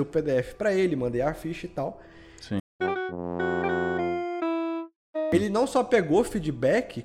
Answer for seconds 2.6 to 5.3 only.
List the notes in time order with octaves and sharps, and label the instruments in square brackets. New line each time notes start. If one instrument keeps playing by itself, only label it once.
[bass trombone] F#2 [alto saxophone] F#4
[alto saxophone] G4
F#4
[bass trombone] F2
[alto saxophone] F#4
G4
F#4
F4
E4
D#4